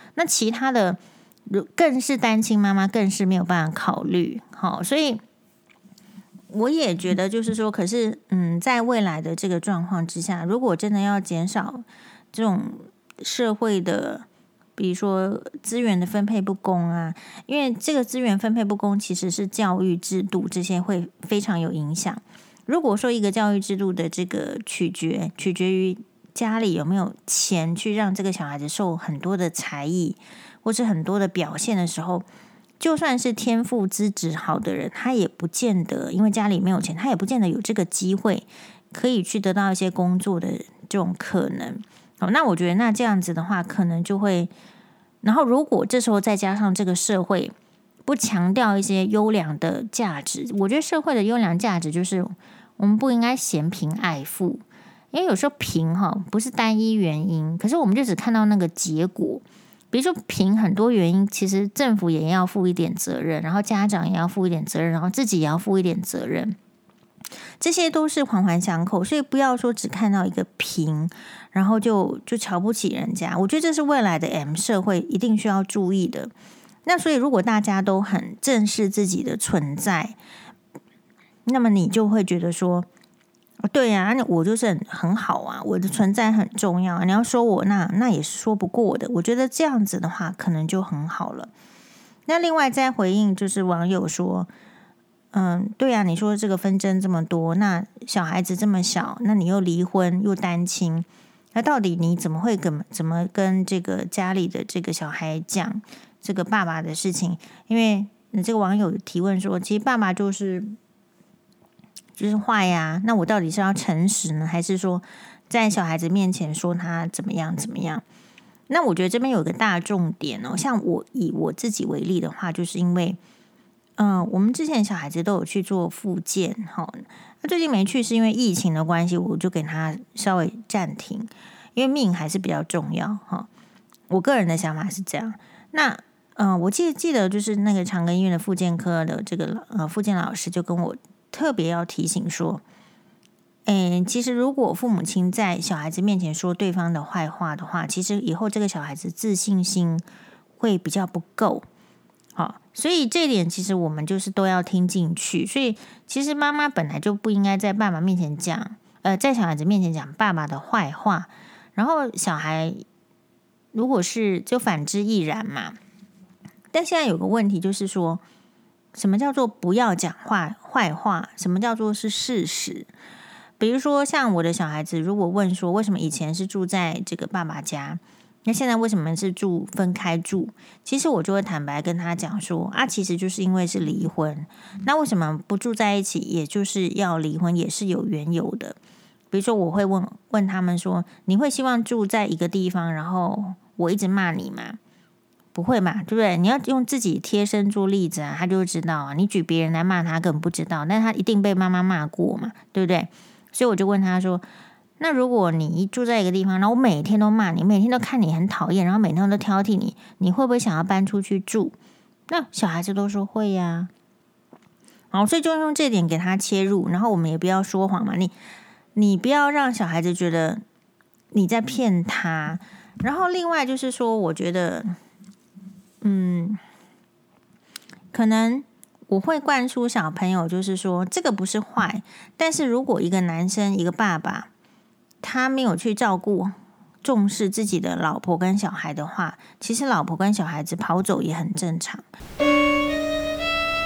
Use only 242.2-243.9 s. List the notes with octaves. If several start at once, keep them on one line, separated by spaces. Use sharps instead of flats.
D4 C#5
D#5
E5